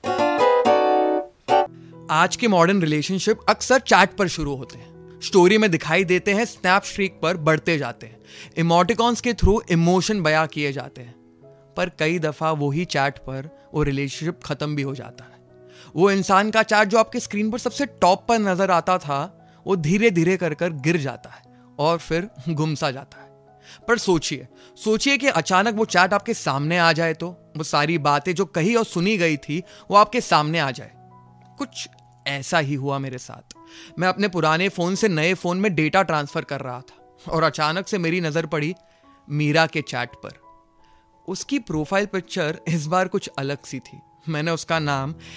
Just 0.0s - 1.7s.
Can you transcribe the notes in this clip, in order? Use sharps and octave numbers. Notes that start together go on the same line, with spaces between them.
C4 C#4 F#4
D4 F4
C4 G#4 B4 C5 D#5 G#5
C#4 D#4 F#4 A4 D5
C#4 F#4 A4 D5 G5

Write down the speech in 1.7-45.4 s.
आज के मॉडर्न रिलेशनशिप अक्सर चैट पर शुरू होते हैं। स्टोरी में दिखाई देते हैं स्नैप स्ट्रीक पर बढ़ते जाते हैं। इमोटिकॉन्स के थ्रू इमोशन बया किए जाते हैं। पर कई दफ़ा वही चैट पर वो रिलेशनशिप खत्म भी हो जाता है। वो इंसान का चैट जो आपके स्क्रीन पर सबसे टॉप पर नज़र आता था वो धीरे धीरे कर कर गिर जाता है और फिर गुमसा जाता है। पर सोचिए सोचिए कि अचानक वो चैट आपके सामने आ जाए तो वो सारी बातें जो कही और सुनी गई थी, वो आपके सामने आ जाए। कुछ ऐसा ही हुआ मेरे साथ। मैं अपने पुराने फ़ोन से नए फ़ोन में डेटा ट्रांसफ़र कर रहा था और अचानक से मेरी नज़र पड़ी मीरा के चैट पर। उसकी प्रोफ़ाइल पिक्चर इस बार कुछ अलग सी थी। मैंने उसका नाम